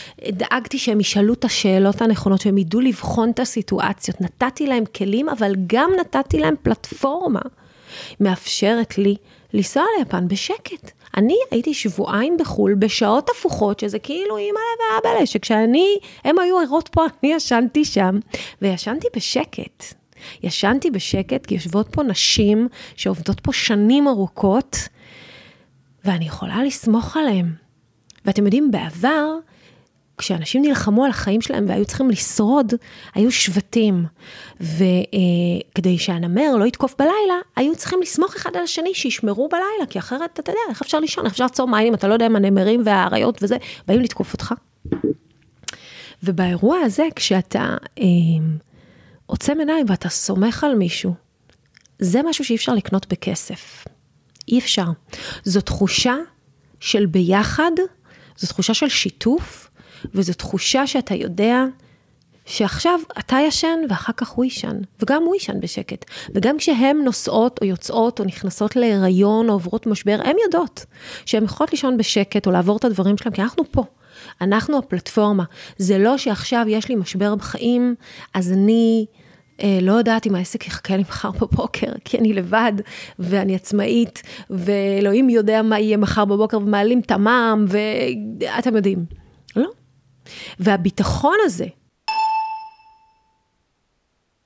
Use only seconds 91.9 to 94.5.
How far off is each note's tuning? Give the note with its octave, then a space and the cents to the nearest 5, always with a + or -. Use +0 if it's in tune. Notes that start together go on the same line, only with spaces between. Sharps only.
A5 +0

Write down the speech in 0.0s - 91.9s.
דאגתי שהם ישאלו את השאלות הנכונות, שהם ידעו לבחון את הסיטואציות, נתתי להם כלים, אבל גם נתתי להם פלטפורמה מאפשרת לי לנסוע ליפן בשקט. אני הייתי שבועיים בחו"ל בשעות הפוכות, שזה כאילו אימא ואבא שכשאני, הם היו ערות פה, אני ישנתי שם, וישנתי בשקט. ישנתי בשקט, כי יושבות פה נשים שעובדות פה שנים ארוכות, ואני יכולה לסמוך עליהן. ואתם יודעים, בעבר, כשאנשים נלחמו על החיים שלהם והיו צריכים לשרוד, היו שבטים. וכדי שהנמר לא יתקוף בלילה, היו צריכים לסמוך אחד על השני שישמרו בלילה, כי אחרת, אתה יודע, איך אפשר לישון, איך אפשר לעצור מים אם אתה לא יודע אם הנמרים והאריות וזה, באים לתקוף אותך. ובאירוע הזה, כשאתה אה, עוצם עיניים ואתה סומך על מישהו, זה משהו שאי אפשר לקנות בכסף. אי אפשר. זו תחושה של ביחד, זו תחושה של שיתוף, וזו תחושה שאתה יודע שעכשיו אתה ישן ואחר כך הוא ישן, וגם הוא ישן בשקט. וגם כשהן נוסעות או יוצאות או נכנסות להיריון או עוברות משבר, הן יודעות שהן יכולות לישון בשקט או לעבור את הדברים שלהן, כי אנחנו פה. אנחנו הפלטפורמה. זה לא שעכשיו יש לי משבר בחיים, אז אני... אה, לא יודעת אם העסק יחכה לי מחר בבוקר, כי אני לבד ואני עצמאית, ואלוהים יודע מה יהיה מחר בבוקר, ומעלים את המע"מ, ואתם יודעים. לא. והביטחון הזה,